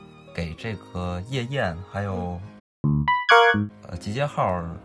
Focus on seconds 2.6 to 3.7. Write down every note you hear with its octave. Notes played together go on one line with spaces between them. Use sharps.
D2
B5
A#4 F5 C#6 D6 F#6 G#6
G#2